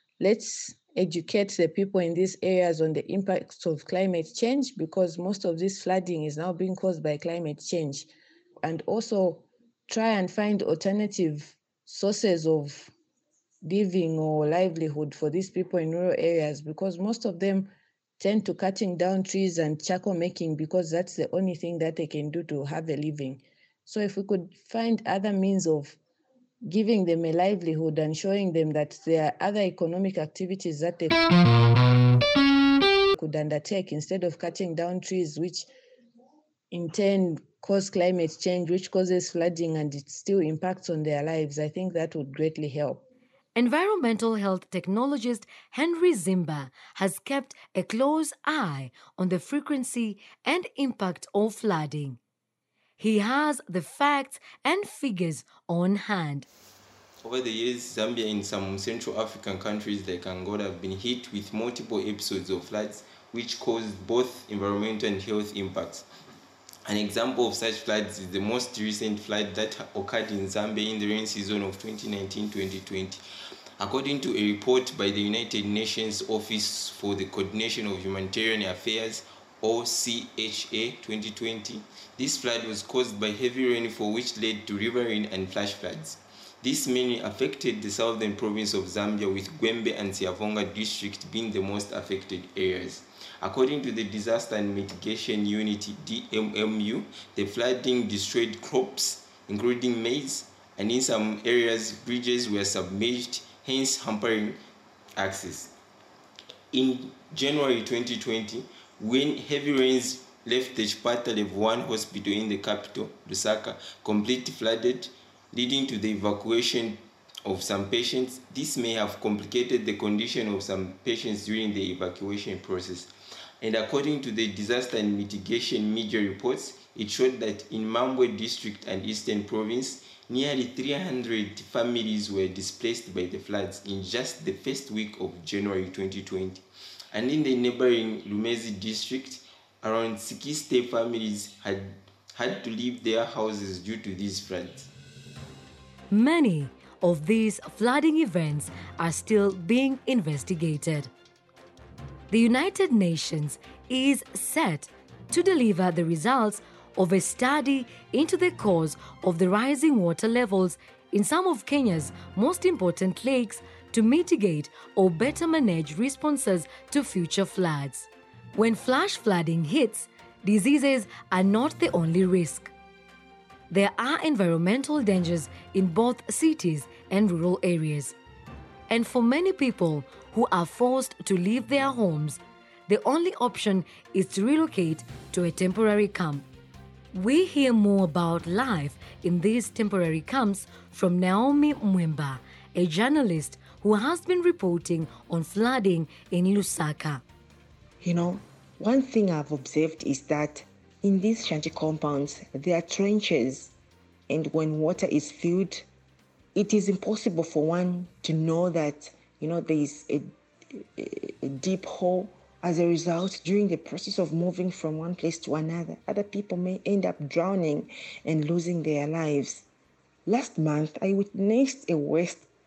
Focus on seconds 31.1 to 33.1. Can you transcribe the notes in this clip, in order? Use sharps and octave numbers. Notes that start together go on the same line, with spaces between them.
E4
F3
A#2
B2
D5
C#4
G4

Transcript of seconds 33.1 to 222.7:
could undertake instead of cutting down trees, which in turn cause climate change, which causes flooding and it still impacts on their lives, I think that would greatly help. Environmental health technologist Henry Zimba has kept a close eye on the frequency and impact of flooding. He has the facts and figures on hand. Over the years, Zambia and some Central African countries like Angola have been hit with multiple episodes of floods which caused both environmental and health impacts. An example of such floods is the most recent flood that occurred in Zambia in the rain season of 2019-2020. According to a report by the United Nations Office for the Coordination of Humanitarian Affairs, OCHA 2020, this flood was caused by heavy rainfall which led to riverine and flash floods. This mainly affected the southern province of Zambia with Gwembe and Siavonga district being the most affected areas. According to the Disaster and Mitigation Unit DMMU, the flooding destroyed crops, including maize, and in some areas, bridges were submerged, hence hampering access. In January 2020, when heavy rains left the Chipata Level 1 hospital in the capital, Lusaka, completely flooded, leading to the evacuation of some patients. This may have complicated the condition of some patients during the evacuation process. And according to the disaster and mitigation media reports, it showed that in Mambwe district and eastern province, nearly 300 families were displaced by the floods in just the first week of January 2020. And in the neighboring Lumezi district, around 60 families had had to leave their houses due to these floods. Many of these flooding events are still being investigated. The United Nations is set to deliver the results of a study into the cause of the rising water levels in some of Kenya's most important lakes to mitigate or better manage responses to future floods. When flash flooding hits, diseases are not the only risk there are environmental dangers in both cities and rural areas. And for many people who are forced to leave their homes, the only option is to relocate to a temporary camp. We hear more about life in these temporary camps from Naomi Mwemba, a journalist who has been reporting on flooding in Lusaka. You know, one thing I've observed is that in these shanty compounds, there are trenches, and when water is filled, it is impossible for one to know that you know there is a, a deep hole. As a result, during the process of moving from one place to another, other people may end up drowning and losing their lives. Last month, I witnessed a worst